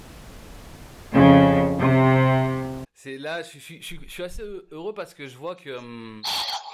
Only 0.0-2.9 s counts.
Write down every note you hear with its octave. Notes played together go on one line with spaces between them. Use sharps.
F2 C#3
C3